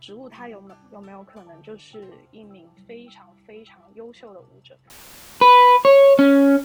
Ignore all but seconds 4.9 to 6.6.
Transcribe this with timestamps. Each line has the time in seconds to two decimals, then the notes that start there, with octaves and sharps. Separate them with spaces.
5.41 B4
5.85 C#5
6.19 C#4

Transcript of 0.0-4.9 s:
植物它有没有没有可能就是一名非常非常优秀的舞者？